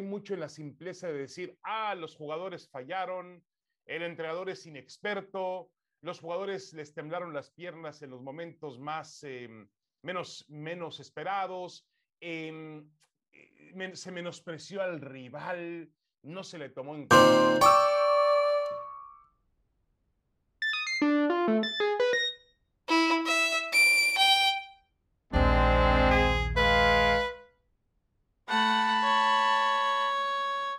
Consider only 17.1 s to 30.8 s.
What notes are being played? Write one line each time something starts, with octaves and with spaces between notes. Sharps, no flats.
A#2 D#3 C4 C6 D6 G6
D5 G5 C#6 D6 E6
A6
D#6
C7
D4
F4
A3
A6
G#4
B4
A#6
E4
E5
D7
G5
A#1 D#2 G#3 C4 D4
G#4
G#3 B4 F5
A3 F#5 A5 B5
C#5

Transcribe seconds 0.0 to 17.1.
mucho en la simpleza de decir, ah, los jugadores fallaron, el entrenador es inexperto, los jugadores les temblaron las piernas en los momentos más, eh, menos, menos esperados, em, eh, se menospreció al rival, no se le tomó en